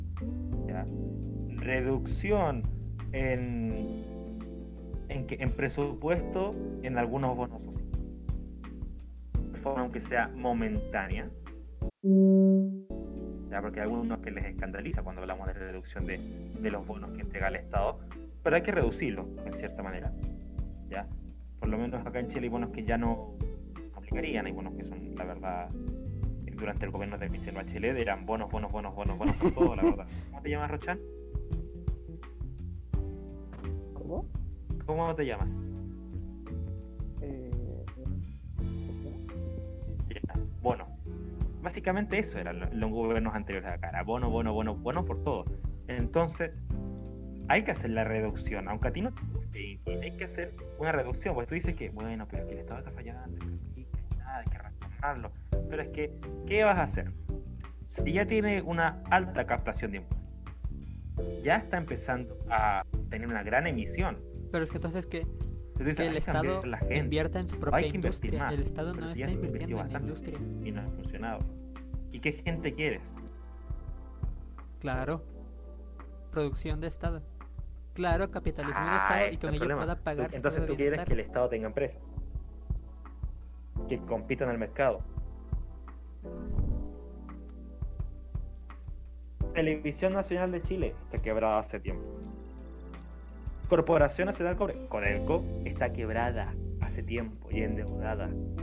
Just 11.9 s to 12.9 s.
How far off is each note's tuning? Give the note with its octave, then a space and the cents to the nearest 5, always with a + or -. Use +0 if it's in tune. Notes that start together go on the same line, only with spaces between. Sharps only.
G3 -40